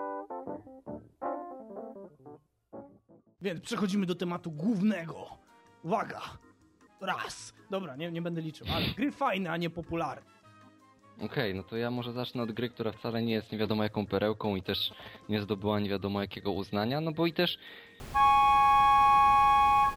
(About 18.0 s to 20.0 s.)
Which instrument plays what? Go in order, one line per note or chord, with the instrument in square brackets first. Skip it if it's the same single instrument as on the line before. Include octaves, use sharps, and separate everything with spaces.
[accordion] G#5 C#6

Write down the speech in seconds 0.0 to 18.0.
Więc przechodzimy do tematu głównego. Uwaga! Raz! Dobra, nie, nie będę liczył, ale gry fajne, a nie popularne. Okej, no to ja może zacznę od gry, która wcale nie jest nie wiadomo jaką perełką i też nie zdobyła nie wiadomo jakiego uznania, no bo i też